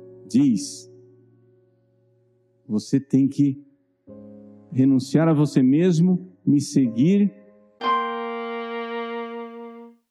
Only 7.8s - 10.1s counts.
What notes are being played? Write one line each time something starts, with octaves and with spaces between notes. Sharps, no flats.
A#3 G5 C6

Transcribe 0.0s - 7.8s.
diz: você tem que renunciar a você mesmo, me seguir,